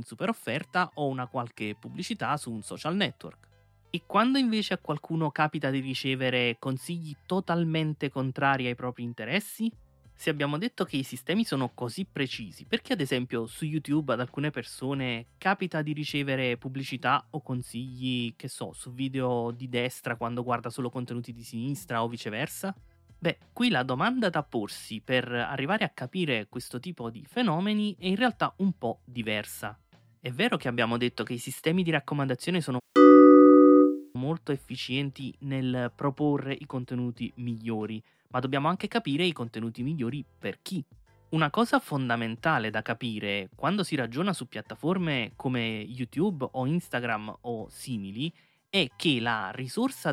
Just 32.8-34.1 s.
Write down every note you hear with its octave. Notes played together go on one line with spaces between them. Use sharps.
D4 F#4 B4 D#6